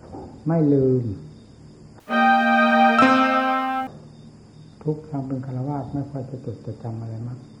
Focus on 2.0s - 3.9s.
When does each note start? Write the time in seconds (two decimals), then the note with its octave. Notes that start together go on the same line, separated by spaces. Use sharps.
2.11 A#3 D#5 G5
2.99 C4 E6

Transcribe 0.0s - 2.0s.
ไม่ลืม